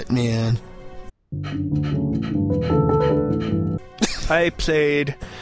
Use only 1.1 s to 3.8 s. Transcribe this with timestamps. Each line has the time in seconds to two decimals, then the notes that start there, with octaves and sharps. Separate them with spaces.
1.32 G1
1.52 F#2 D3
1.71 D2
1.92 C#3 F#3 A3 C#4
2.11 A1
2.30 G2 D3
2.50 E1 B4
2.70 D2 C#3 E3 A4
2.89 D2 A4
3.00 B4
3.09 D3 A3 D4 A4
3.28 A1
3.48 G2 E3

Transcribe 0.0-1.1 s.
it, man.